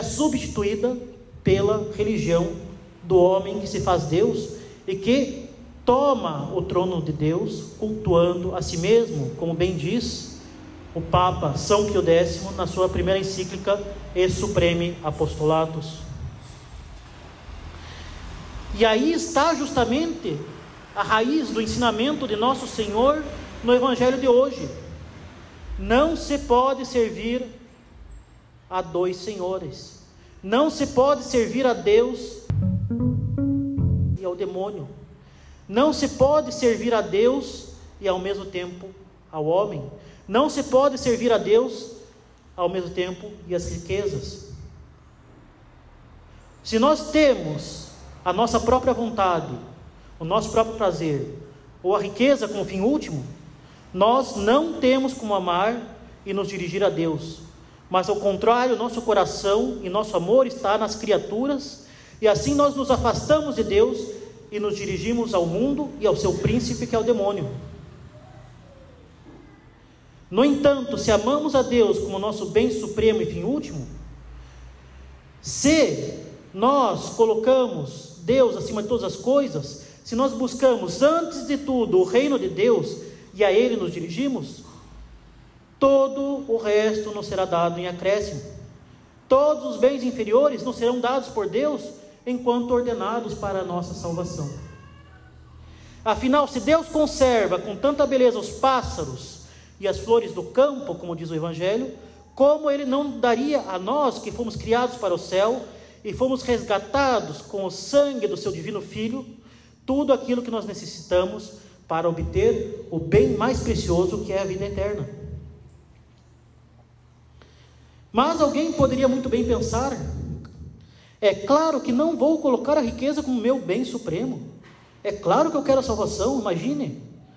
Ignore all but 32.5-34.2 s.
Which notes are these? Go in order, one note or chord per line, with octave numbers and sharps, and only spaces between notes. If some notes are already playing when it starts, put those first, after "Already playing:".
Already playing: A1 G2 D3
F#3
A#3
A1 G2 D3 B3
C#4
G1 F2 C3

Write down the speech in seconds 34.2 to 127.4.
e ao demônio. Não se pode servir a Deus e ao mesmo tempo ao homem. Não se pode servir a Deus ao mesmo tempo e as riquezas. Se nós temos a nossa própria vontade, o nosso próprio prazer, ou a riqueza como fim último, nós não temos como amar e nos dirigir a Deus. Mas ao contrário, nosso coração e nosso amor está nas criaturas, e assim nós nos afastamos de Deus e nos dirigimos ao mundo e ao seu príncipe, que é o demônio. No entanto, se amamos a Deus como nosso bem supremo e fim último, se nós colocamos Deus acima de todas as coisas, se nós buscamos antes de tudo o reino de Deus e a Ele nos dirigimos, todo o resto nos será dado em acréscimo. Todos os bens inferiores nos serão dados por Deus enquanto ordenados para a nossa salvação. Afinal, se Deus conserva com tanta beleza os pássaros e as flores do campo, como diz o Evangelho, como Ele não daria a nós que fomos criados para o céu e fomos resgatados com o sangue do Seu Divino Filho, tudo aquilo que nós necessitamos para obter o bem mais precioso que é a vida eterna. Mas alguém poderia muito bem pensar: é claro que não vou colocar a riqueza como meu bem supremo. É claro que eu quero a salvação, imagine.